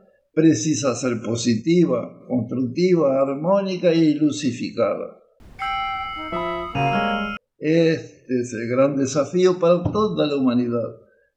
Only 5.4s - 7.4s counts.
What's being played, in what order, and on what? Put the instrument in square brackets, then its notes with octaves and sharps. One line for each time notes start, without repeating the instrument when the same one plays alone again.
[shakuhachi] G5 [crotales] E6 C7 C#7
[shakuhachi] D#4
[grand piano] F3 B5 [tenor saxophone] E5 [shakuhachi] D#6
[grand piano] C#3 F#4 [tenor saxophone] A#3 [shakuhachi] F4 [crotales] E6 D#7 F7
[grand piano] G3 G#3 [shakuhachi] C#5 [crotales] E6 F6